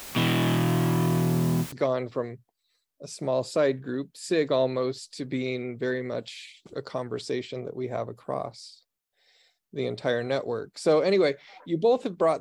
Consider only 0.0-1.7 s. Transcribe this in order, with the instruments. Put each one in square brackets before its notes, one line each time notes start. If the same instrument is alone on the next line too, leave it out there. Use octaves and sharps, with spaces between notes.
[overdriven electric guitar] B2 E3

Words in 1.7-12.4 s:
gone from a small side group, SIG almost to being very much a conversation that we have across. the entire network. So anyway, you both have brought